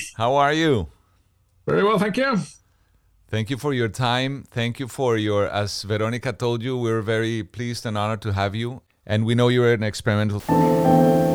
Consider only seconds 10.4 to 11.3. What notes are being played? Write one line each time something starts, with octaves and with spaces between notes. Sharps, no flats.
E2 D3 A3 C4 A5
E2 D3 A3 C4 G5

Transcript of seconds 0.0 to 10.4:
How are you? Very well, thank you. Thank you for your time. Thank you for your, as Veronica told you, we're very pleased and honored to have you. And we know you're an experimental